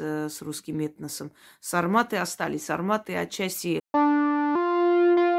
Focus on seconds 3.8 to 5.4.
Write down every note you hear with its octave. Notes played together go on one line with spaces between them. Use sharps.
D4
F4
F4